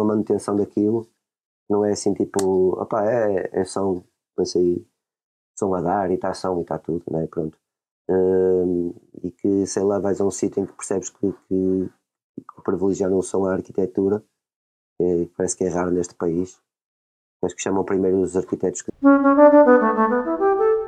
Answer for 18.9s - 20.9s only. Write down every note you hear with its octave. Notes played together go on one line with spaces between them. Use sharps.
C#4
C#4
D4
D4
B3
A3
A3
B3
E4
G4
A4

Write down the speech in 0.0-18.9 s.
a manutenção daquilo, não é assim tipo, opá, é, é som, pensa aí, som a dar e está som e está tudo, não é? Pronto. Um, e que, sei lá, vais a um sítio em que percebes que, que, que privilegiaram o som à arquitetura, que parece que é raro neste país. Acho que chamam primeiro os arquitetos que